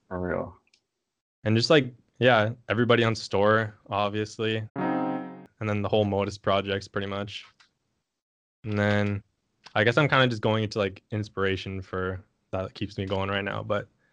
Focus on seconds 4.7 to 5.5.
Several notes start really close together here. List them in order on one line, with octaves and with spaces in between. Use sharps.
C#3 F#3 D#4 C4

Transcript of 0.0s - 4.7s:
for real. And just like, yeah, everybody on Storror, obviously.